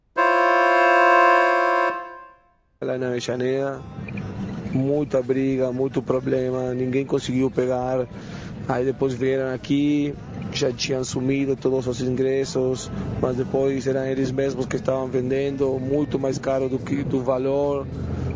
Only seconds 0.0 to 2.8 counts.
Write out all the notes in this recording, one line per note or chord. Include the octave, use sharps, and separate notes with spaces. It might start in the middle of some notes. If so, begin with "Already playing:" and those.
E4 F4 C5 C#5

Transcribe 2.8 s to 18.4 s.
lá na Avellaneda, muita briga, muito problema, ninguém conseguiu pegar. Aí depois vieram aqui, já tinham sumido todos os ingressos, mas depois eram eles mesmos que estavam vendendo muito mais caro do que do valor.